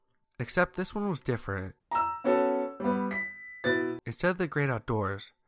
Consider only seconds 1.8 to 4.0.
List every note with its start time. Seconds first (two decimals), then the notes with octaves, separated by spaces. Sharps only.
1.91 A#5 E6
2.24 B3 C#4 F#4 A4
2.80 G3 B3
3.11 B6
3.64 B2 E4 B4 A6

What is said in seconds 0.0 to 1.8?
Except this one was different.